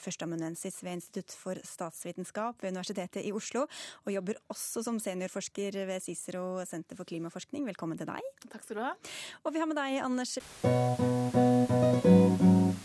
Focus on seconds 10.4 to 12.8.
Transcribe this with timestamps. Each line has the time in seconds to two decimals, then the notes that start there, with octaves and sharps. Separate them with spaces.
10.64 B2 B3 C#5
10.99 B2 B3
11.34 B2 B3 C#5
11.69 B2 B3
11.82 D#5
11.93 C#5
12.04 G#2 F#3 C#4 B4
12.40 G#2 F#3 C#4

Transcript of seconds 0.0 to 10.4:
førsteamanuensis ved Institutt for statsvitenskap ved Universitetet i Oslo, og jobber også som seniorforsker ved Cicero senter for klimaforskning. Velkommen til deg. Takk skal du ha. Og vi har med deg Anders